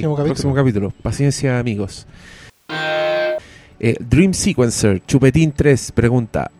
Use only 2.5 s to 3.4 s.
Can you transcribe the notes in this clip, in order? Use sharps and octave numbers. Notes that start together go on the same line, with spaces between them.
D#3 F4 G5